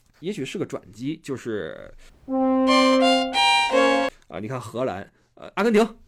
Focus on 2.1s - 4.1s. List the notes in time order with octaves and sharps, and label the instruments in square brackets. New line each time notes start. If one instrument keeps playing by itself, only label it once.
[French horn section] C4
[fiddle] D5 C6
F5
G5 A#5
[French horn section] A#3 C#4 [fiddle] C5 C#5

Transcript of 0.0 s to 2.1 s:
也许是个转机，就是